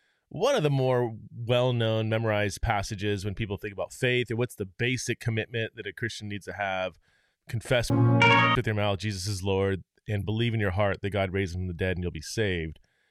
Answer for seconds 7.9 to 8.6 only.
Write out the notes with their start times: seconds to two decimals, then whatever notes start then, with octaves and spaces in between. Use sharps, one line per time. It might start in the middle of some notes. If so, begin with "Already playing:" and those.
Already playing: A#2 F3 C#4
8.22 A#4
8.31 C#5
8.39 D#5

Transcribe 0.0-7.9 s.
one of the more well-known memorized passages when people think about faith or what's the basic commitment that a christian needs to have confess